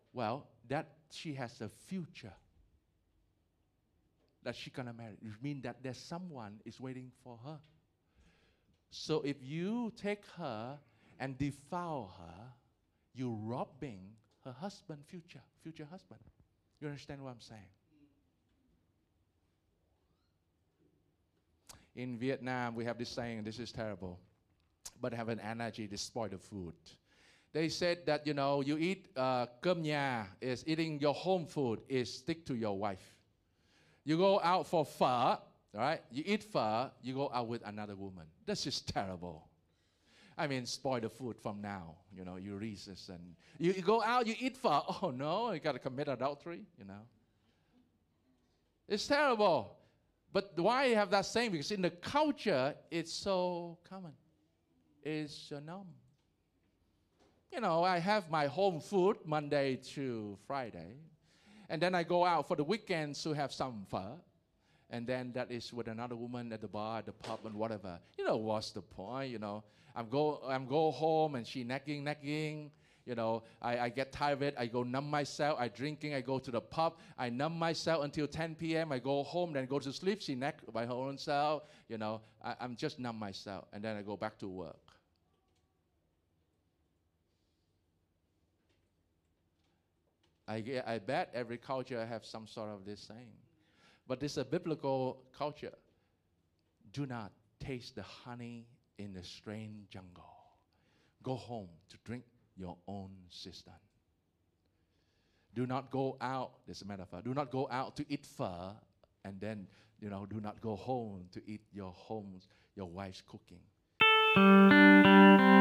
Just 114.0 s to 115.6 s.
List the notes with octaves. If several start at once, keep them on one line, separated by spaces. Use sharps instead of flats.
A4
G3
D4
G3
C4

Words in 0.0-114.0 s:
Well, that she has a future that she's gonna marry. It means that there's someone is waiting for her. So if you take her and defile her, you're robbing her husband, future, future husband. You understand what I'm saying? In Vietnam, we have this saying, this is terrible, but have an energy to spoil the food. They said that, you know, you eat uh, cơm nhà, is eating your home food, is stick to your wife. You go out for phở, right? You eat phở, you go out with another woman. This is terrible. I mean, spoil the food from now. You know, you resist and you, you go out, you eat phở. Oh no, you got to commit adultery. You know, it's terrible. But why you have that saying? Because in the culture, it's so common. It's a norm. You know, I have my home food Monday to Friday, and then I go out for the weekends to have some phở and then that is with another woman at the bar, at the pub, and whatever. You know, what's the point? You know, I'm go, I'm go home, and she nagging, nagging. You know, I, I get tired of it. I go numb myself. I drinking. I go to the pub. I numb myself until 10 p.m. I go home, then go to sleep. She nag by her own self. You know, I, I'm just numb myself, and then I go back to work. I, I bet every culture have some sort of this saying. But this is a biblical culture. Do not taste the honey in the strange jungle. Go home to drink your own cistern. Do not go out, this is a metaphor, do not go out to eat pho and then, you know, do not go home to eat your home's, your wife's cooking.